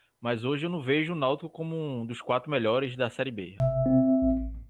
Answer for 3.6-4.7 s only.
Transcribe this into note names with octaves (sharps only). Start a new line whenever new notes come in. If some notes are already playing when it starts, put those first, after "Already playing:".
Already playing: G#1 C3 E5
C4
A1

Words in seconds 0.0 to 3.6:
mas hoje eu não vejo o Náutico como um dos quatro melhores da Série B.